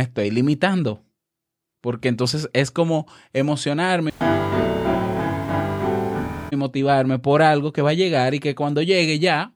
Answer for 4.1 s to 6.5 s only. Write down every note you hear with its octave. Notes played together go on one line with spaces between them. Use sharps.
G1 G2 E3 B3 E4
C2 B2 F#3 A3
B1 A2 F#3 C4 E4
G1 F#2 E3
G1 G2 E3 G3
A2 G3 C4 F#4 A4
E1 E2 D3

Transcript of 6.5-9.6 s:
y motivarme por algo que va a llegar y que cuando llegue ya